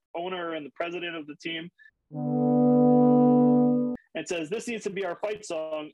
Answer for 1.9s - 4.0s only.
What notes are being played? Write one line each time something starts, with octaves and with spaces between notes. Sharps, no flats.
D3 B3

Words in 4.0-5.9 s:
and says this needs to be our fight song.